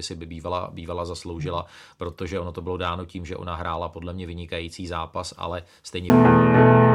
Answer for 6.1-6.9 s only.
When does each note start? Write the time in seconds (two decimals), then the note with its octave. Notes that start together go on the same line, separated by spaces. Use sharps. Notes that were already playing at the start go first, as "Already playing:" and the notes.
Already playing: E2 B2 A3
6.25 E2
6.54 B2 A3